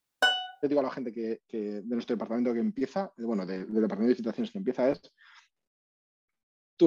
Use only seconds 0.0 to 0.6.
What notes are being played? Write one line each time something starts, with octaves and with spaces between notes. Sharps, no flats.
F#5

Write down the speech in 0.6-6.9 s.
le digo a la gente que, de nuestro departamento que empieza, bueno, del departamento de licitaciones que empieza es, tú